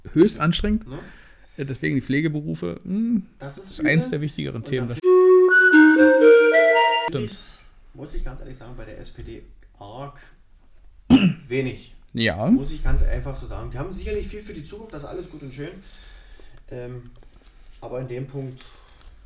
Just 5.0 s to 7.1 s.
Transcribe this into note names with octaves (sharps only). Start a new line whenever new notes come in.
F#4
F#6
D#4
C5
A#4
E5
A#5